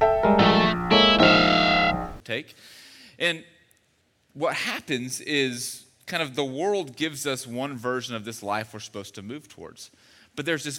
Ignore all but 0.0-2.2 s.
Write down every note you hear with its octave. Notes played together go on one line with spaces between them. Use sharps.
A4 E5 G5
G3 G#3 A#4
A#1 A3
G#3 A#3 E4 A4 C#5 D7
A#1 D#4 C5 E5 F5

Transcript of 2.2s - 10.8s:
take. And what happens is kind of the world gives us one version of this life we're supposed to move towards. But there's this